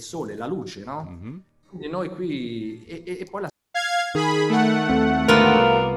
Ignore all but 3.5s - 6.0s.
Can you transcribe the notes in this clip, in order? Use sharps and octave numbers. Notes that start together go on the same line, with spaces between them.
F5 G#6
D#3 G#4 B5
A3 F#5
D#2 C4
D#2 G#2 D3 A#3 B3 F4 A#4
C2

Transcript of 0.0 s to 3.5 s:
sole, la luce, no? Mm-hmm. Quindi noi qui, e, e, e, poi la